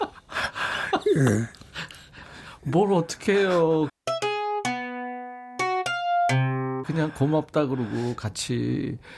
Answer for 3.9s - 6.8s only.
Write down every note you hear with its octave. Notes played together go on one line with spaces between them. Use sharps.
E5
G#4
B3
F#4
F5
C3